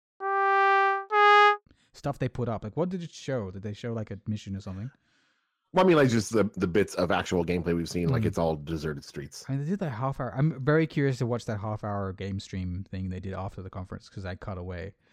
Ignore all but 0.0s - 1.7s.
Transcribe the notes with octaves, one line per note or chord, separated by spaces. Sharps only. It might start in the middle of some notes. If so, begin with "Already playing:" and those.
G4
G#4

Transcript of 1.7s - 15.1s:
stuff they put up. Like, what did it show? Did they show like a mission or something? Well, I mean, like just the the bits of actual gameplay we've seen, like Mm. it's all deserted streets. I mean, they did that half hour. I'm very curious to watch that half hour game stream thing they did after the conference because I cut away.